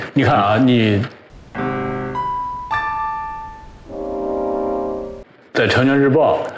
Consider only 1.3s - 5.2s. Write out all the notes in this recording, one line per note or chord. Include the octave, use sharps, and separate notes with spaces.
G#1 C3
B5
A5 D6 A6
G3 A#3 C4 C#4 D#4 D5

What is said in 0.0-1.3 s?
你看啊，你